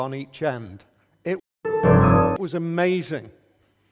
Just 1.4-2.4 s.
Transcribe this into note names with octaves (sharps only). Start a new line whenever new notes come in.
A4
F1 G2 C#5 D5 C6 E6
A5 D#6 E6 G#6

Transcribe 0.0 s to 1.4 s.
on each end. It